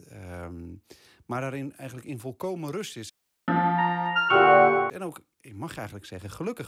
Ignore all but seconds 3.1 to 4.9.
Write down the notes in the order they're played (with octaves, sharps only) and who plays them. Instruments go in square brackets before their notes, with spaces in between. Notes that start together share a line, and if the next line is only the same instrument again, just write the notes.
[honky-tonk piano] F3
[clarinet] A#5
F6
[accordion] A#2 D3 F#4 [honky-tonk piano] G4 E6 F#6 [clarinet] C#6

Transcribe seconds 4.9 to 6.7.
En ook, ik mag eigenlijk zeggen, gelukkig.